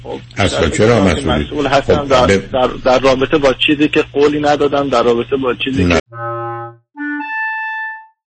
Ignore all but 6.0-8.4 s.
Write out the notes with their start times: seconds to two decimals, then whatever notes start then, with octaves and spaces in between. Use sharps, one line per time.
6.09 A#2
6.97 D4
7.21 A5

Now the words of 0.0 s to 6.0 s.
خب اصلا چرا مسئول مسئول هستم. خب در, در, در, رابطه با چیزی که قولی ندادم در رابطه با چیزی نه